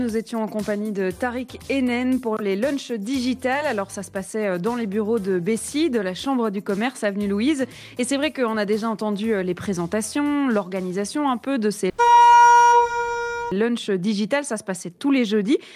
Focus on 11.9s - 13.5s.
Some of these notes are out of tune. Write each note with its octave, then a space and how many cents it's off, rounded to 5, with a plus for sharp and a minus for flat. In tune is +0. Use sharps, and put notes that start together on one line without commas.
A#4 +40
A#4 +25